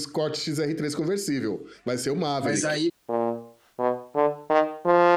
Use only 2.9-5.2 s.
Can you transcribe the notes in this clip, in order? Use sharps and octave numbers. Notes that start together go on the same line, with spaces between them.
A#2
B2
D3
D#3
F3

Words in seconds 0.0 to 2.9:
Escort XR3 conversível. Vai ser o Maverick. Mas aí,